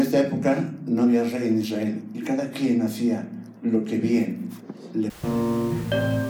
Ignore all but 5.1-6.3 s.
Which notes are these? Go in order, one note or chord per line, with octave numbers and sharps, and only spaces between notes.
A#2 C#3 B3
A2 E3
C3 D5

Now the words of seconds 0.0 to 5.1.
esta época no había rey en Israel. Y cada quien hacía lo que bien le